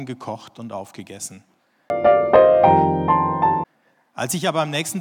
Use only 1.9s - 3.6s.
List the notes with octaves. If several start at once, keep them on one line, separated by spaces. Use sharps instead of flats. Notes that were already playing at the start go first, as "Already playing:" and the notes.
Already playing: D5 F5
D5 F5
C5 D#5
F2 D#3 G3 G5 A#5
A5 C6
A5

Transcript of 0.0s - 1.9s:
gekocht und aufgegessen.